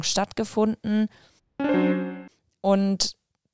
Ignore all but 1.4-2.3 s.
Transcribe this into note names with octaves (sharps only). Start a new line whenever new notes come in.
F#3 C#4 D4 C5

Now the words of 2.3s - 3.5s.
Und